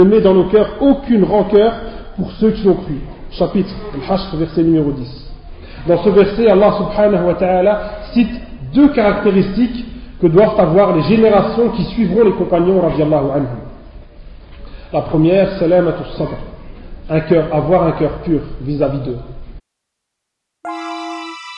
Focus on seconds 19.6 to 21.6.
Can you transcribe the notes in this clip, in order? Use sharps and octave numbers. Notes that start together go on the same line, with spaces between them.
E4 F5 G#5 B5 C6 D6 E6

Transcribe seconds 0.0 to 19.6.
met dans nos cœurs aucune rancœur pour ceux qui ont cru. Chapitre Al-Hashr, verset numéro 10. Dans ce verset, Allah subhanahu wa ta'ala cite deux caractéristiques que doivent avoir les générations qui suivront les compagnons radiallahu anhum. La première, salamatul sadr, un avoir un cœur pur vis-à-vis d'eux.